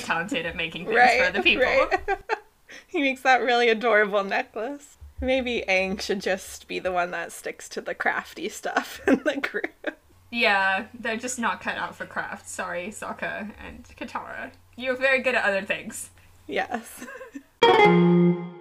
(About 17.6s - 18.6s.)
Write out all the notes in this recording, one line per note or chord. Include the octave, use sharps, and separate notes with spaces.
A#4
F#4
A4
G#4
F3